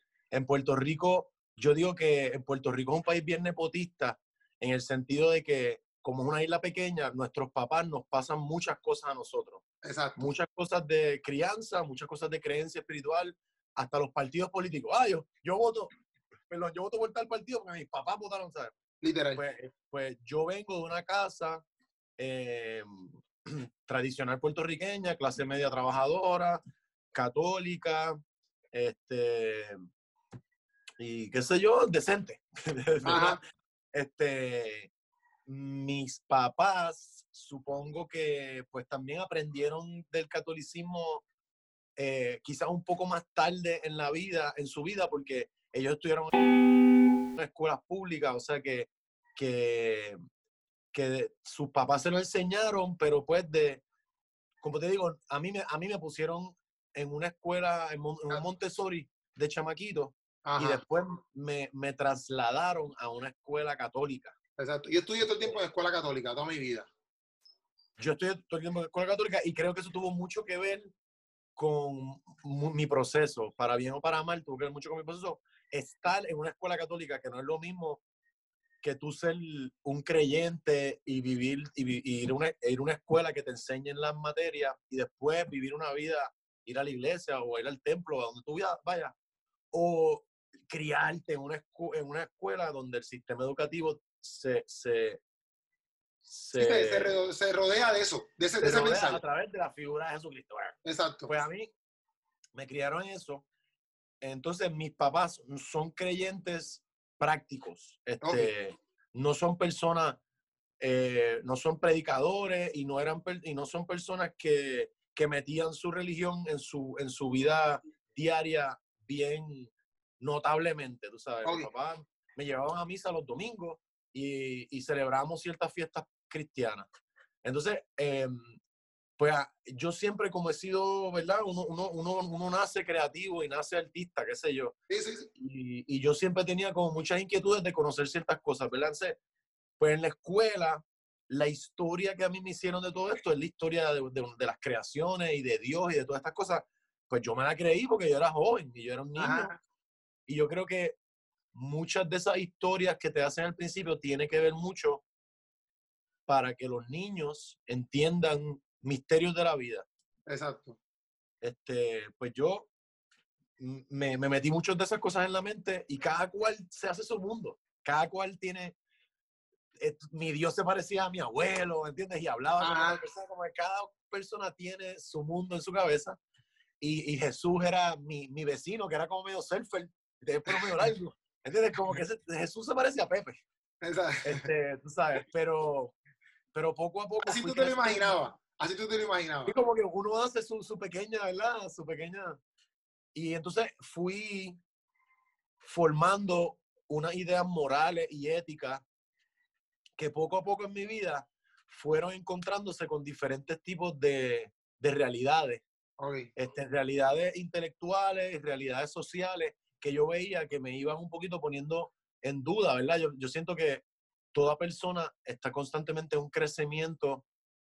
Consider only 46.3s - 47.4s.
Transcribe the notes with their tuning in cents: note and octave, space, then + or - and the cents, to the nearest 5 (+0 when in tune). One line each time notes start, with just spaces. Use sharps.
B3 +25 G4 +0 G#5 +30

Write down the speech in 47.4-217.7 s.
en escuelas públicas, o sea que, que, que sus papás se lo enseñaron, pero pues de, como te digo, a mí me, a mí me pusieron en una escuela, en, Mon- en un Montessori de chamaquito, y después me, me trasladaron a una escuela católica. Exacto. Yo estudié todo el tiempo en escuela católica, toda mi vida. Yo estoy todo el tiempo en escuela católica y creo que eso tuvo mucho que ver con mi proceso, para bien o para mal, tuvo que ver mucho con mi proceso. Estar en una escuela católica, que no es lo mismo que tú ser un creyente y vivir y, ir, a una, ir a una escuela que te enseñen las materias y después vivir una vida, ir a la iglesia o ir al templo, a donde tú vaya- vayas, o criarte en una, escu- en una escuela donde el sistema educativo se, se, Sí, se, se ro- se rodea de eso, de ese, se de ese rodea pensar. a través de la figura de Jesucristo. Exacto. Pues a mí me criaron en eso. Entonces mis papás son creyentes prácticos. Este, No son personas, eh, no son predicadores y no, eran, y no son personas que, que metían su religión en su, en su vida diaria bien notablemente. Tú sabes, papás me llevaban a misa los domingos y, y celebramos ciertas fiestas cristianas. Entonces, em, pues ah, yo siempre como he sido, ¿verdad? Uno, uno, uno, uno nace creativo y nace artista, qué sé yo. Sí, sí, sí. Y, y yo siempre tenía como muchas inquietudes de conocer ciertas cosas, ¿verdad? Entonces, pues en la escuela, la historia que a mí me hicieron de todo esto es la historia de, de- de las creaciones y de Dios y de todas estas cosas. Pues yo me la creí porque yo era joven y yo era un niño. Ajá. Y yo creo que muchas de esas historias que te hacen al principio tiene que ver mucho para que los niños entiendan misterios de la vida. Exacto. Este, pues yo me, me metí muchas de esas cosas en la mente y cada cual se hace su mundo. Cada cual tiene. Eh, mi Dios se parecía a mi abuelo, ¿entiendes? Y hablaba como Ajá. una persona, como que cada persona tiene su mundo en su cabeza. Y, y Jesús era mi, mi vecino, que era como medio surfer, de pelo medio largo. ¿Entiendes? Como que ese- Jesús se parecía a Pepe, Exacto. este, tú sabes, pero, pero poco a poco. Así tú te lo imaginabas. Así tú te lo imaginabas. Y como que uno hace su, su pequeña, ¿verdad? Su pequeña. Y entonces fui formando unas ideas morales y éticas que poco a poco en mi vida fueron encontrándose con diferentes tipos de, de realidades, Ok. este, realidades intelectuales realidades sociales que yo veía que me iban un poquito poniendo en duda, ¿verdad? Yo, yo siento que toda persona está constantemente en un crecimiento